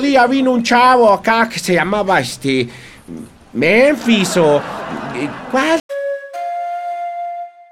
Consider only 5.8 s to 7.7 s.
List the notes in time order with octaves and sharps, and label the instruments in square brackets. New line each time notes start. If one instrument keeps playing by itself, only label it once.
[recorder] C#5
F5